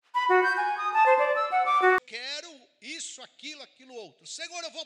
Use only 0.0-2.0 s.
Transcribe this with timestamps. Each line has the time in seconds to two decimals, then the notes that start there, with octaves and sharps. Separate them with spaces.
0.15 B5
0.29 F#4
0.43 G6
0.57 G#5
0.78 D#6
0.94 A5
1.06 C5
1.19 D5
1.36 E6
1.52 F#5
1.66 D6
1.82 F#4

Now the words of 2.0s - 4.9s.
quero isso, aquilo, aquilo outro. Senhor, eu vou